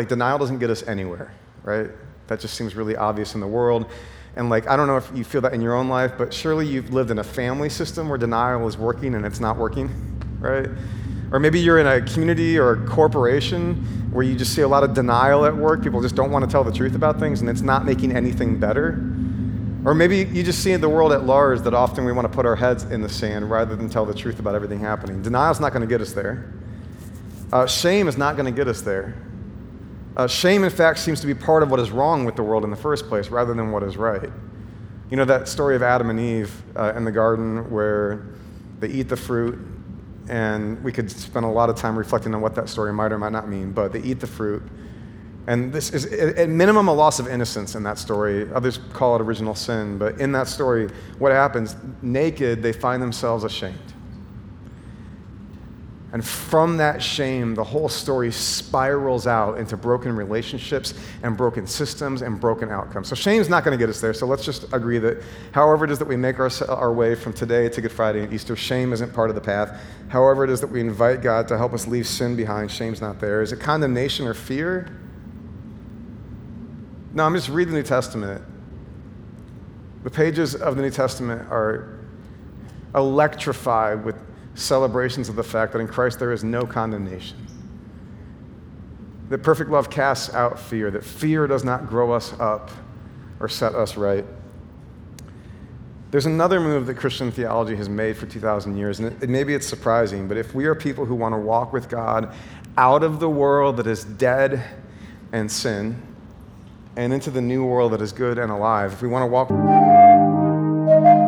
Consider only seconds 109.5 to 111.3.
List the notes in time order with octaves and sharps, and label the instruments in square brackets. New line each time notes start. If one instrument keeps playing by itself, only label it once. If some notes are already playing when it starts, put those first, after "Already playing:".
Already playing: [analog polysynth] G#2 D#3 G#3 D4 G4
[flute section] G5
F5
[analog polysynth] D#3 G#3 D#4
[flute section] D#5
F5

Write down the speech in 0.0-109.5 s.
Like, denial doesn't get us anywhere, right? That just seems really obvious in the world. And, like, I don't know if you feel that in your own life, but surely you've lived in a family system where denial is working and it's not working, right? Or maybe you're in a community or a corporation where you just see a lot of denial at work. People just don't want to tell the truth about things and it's not making anything better. Or maybe you just see in the world at large that often we want to put our heads in the sand rather than tell the truth about everything happening. Denial's not going to get us there. Uh, shame is not going to get us there. Uh, shame, in fact, seems to be part of what is wrong with the world in the first place rather than what is right. You know that story of Adam and Eve uh, in the garden where they eat the fruit, and we could spend a lot of time reflecting on what that story might or might not mean, but they eat the fruit. And this is, at minimum, a loss of innocence in that story. Others call it original sin, but in that story, what happens? Naked, they find themselves ashamed. And from that shame, the whole story spirals out into broken relationships and broken systems and broken outcomes. So, shame's not going to get us there. So, let's just agree that however it is that we make our, our way from today to Good Friday and Easter, shame isn't part of the path. However, it is that we invite God to help us leave sin behind, shame's not there. Is it condemnation or fear? No, I'm just reading the New Testament. The pages of the New Testament are electrified with celebrations of the fact that in Christ there is no condemnation. That perfect love casts out fear, that fear does not grow us up or set us right. There's another move that Christian theology has made for 2,000 years, and it, maybe it's surprising, but if we are people who want to walk with God out of the world that is dead and sin and into the new world that is good and alive, if we want to walk